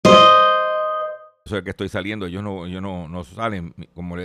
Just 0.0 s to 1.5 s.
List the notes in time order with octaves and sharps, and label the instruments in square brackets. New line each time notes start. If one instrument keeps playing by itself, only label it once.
[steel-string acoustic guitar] C5 D#5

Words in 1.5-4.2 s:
soy el que estoy saliendo, ellos no, yo no, no salen. Como le